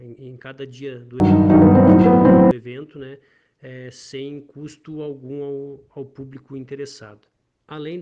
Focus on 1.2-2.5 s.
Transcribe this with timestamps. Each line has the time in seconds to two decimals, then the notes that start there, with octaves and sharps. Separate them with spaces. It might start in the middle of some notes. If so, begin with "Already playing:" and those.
Already playing: G2 D#3 F#3
1.31 D#4
1.50 G2 D#3 F#3 D#4
1.61 B3
1.75 C4
1.87 A2 D#4
1.90 F#3
2.05 B3
2.25 A2 C4
2.29 F#3